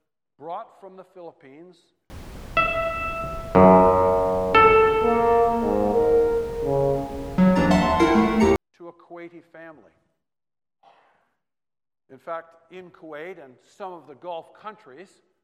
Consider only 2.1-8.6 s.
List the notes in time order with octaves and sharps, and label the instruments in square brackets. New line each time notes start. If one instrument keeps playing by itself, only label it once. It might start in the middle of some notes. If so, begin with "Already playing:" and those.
[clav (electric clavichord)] E5
F#2
A4
[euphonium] A#3
G#2
A#4
C#3
[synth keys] F#3
D#2 E3 D4 A#5 A6
E5 F#5 A5 C6
E4 A#4 F#5 G5 C7
A3
D#2 G4 A#5 C#7